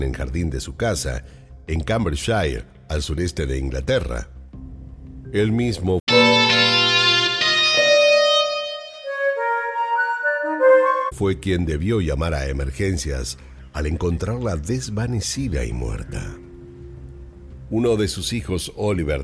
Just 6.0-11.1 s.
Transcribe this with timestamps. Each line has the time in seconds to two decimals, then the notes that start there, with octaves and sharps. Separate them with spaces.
6.09 A#2 G3 A4 B4
6.50 F4
7.42 D#5
7.74 D5 F5
9.04 C#5
9.36 A#4
9.74 A#5
9.97 F#6
10.23 D5
10.43 D#4
10.58 C5
10.84 C#6